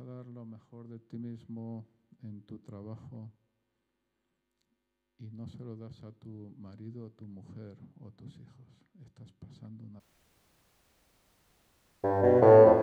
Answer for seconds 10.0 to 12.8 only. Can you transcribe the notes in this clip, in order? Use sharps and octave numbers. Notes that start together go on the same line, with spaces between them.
G2
B2
A2
F2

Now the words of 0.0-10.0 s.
dar lo mejor de ti mismo en tu trabajo y no se lo das a tu marido o tu mujer o a tus hijos, estás pasando una